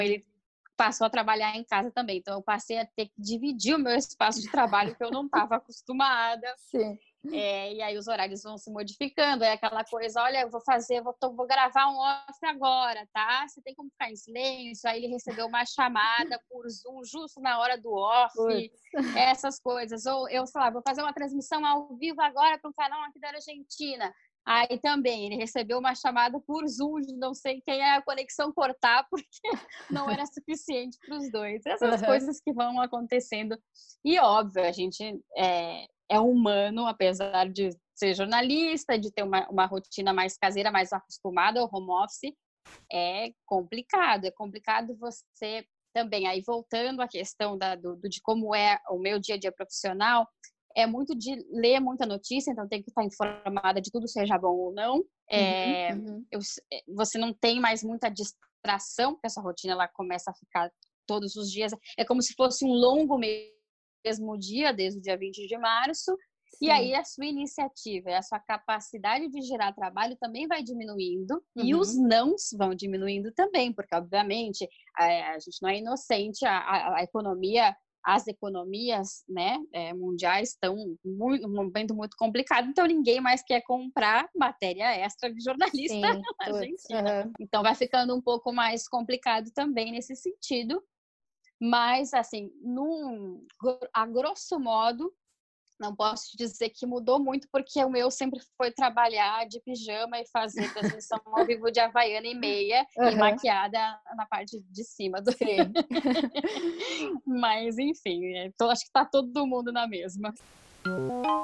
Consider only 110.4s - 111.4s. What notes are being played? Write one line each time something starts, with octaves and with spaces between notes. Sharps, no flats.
F#3 F6
C3
B3
D#4 G#5 C6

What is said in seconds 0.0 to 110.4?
ele passou a trabalhar em casa também. Então eu passei a ter que dividir o meu espaço de trabalho que eu não estava acostumada. Sim. É, e aí os horários vão se modificando, é aquela coisa, olha, eu vou fazer, vou, vou gravar um off agora, tá? Você tem como ficar em silêncio, aí ele recebeu uma chamada por Zoom justo na hora do off, essas coisas. Ou eu, sei lá, vou fazer uma transmissão ao vivo agora para um canal aqui da Argentina. Aí também ele recebeu uma chamada por Zoom, não sei quem é a conexão cortar, porque não era suficiente para os dois. Essas uhum. coisas que vão acontecendo. E óbvio, a gente é, é humano, apesar de ser jornalista, de ter uma, uma rotina mais caseira, mais acostumada ao home office, é complicado. É complicado você também. Aí, voltando à questão da, do, de como é o meu dia a dia profissional, é muito de ler muita notícia, então tem que estar informada de tudo, seja bom ou não. É, uhum, uhum. Eu, é, você não tem mais muita distração, porque essa rotina ela começa a ficar todos os dias. É como se fosse um longo mesmo dia, desde o dia 20 de março, Sim. E aí a sua iniciativa, a sua capacidade de gerar trabalho também vai diminuindo uhum. e os nãos vão diminuindo também, porque obviamente a, a gente não é inocente, a, a, a economia as economias né, é, mundiais estão muito, um momento muito complicado, então ninguém mais quer comprar matéria extra de jornalista Sim, na Argentina. Uhum. Então vai ficando um pouco mais complicado também nesse sentido. Mas, assim, num, a grosso modo, não posso te dizer que mudou muito, porque o meu sempre foi trabalhar de pijama e fazer transmissão ao vivo de Havaiana e meia uhum. e maquiada na parte de cima do Sim. mas, enfim, então, acho que está todo mundo na mesma.